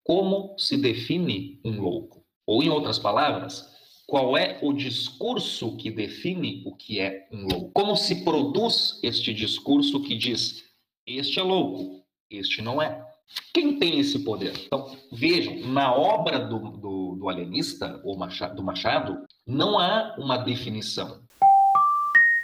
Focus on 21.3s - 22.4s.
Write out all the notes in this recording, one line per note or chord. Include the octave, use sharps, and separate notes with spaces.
G5
D6
A#6